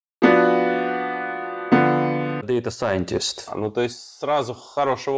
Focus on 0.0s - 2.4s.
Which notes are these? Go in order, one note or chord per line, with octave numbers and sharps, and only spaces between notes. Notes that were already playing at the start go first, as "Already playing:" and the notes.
F3 B3 D4 F#4
D3 F3 B3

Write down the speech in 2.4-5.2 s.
data scientist. А, ну, то есть, сразу хорошего